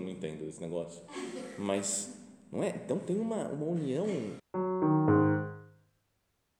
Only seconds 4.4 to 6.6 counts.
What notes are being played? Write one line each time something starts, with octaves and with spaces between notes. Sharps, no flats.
F#3
D#3
G#2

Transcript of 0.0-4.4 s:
não entendo esse negócio. Mas, não é? Então tem uma, uma união